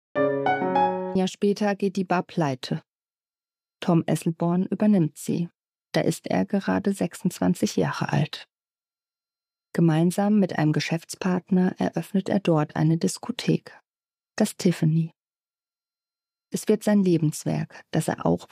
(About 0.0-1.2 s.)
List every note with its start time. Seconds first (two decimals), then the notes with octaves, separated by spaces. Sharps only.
0.16 C#3 D5
0.46 F#5
0.61 F#3
0.75 G#5